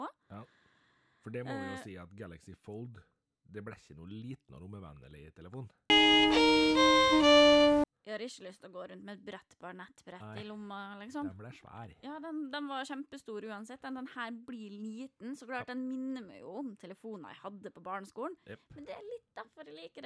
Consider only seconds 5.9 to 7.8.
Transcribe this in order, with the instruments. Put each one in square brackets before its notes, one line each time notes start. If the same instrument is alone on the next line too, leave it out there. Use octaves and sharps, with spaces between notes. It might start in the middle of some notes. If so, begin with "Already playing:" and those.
Already playing: [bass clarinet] D#4 [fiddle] G#4
[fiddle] A#4
C5
[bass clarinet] D#4
[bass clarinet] D4 [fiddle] D5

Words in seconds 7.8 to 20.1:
Jeg har ikke lyst til å gå rundt med et brettbar nettbrett Nei. i lomma, liksom. Den ble svær. Ja, den, den var kjempestor uansett. Den, den her blir liten, så klart den minner meg jo om telefoner jeg hadde på barneskolen. Yep. Men det er litt derfor jeg liker